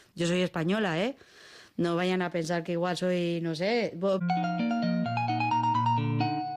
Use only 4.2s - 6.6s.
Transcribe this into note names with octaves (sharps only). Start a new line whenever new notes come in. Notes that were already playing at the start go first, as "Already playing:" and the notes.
Already playing: F3
F#5
D#4
F5
A#3 D5
F5
F3 D#5
A#2 F5
G#5
D#4 F#5
G#5
A#2 A#5
A#5
A#2 B5
A#5
D3
D#4 F#5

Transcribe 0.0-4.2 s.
Yo soy española, ¿eh? No vayan a pensar que igual soy, no sé,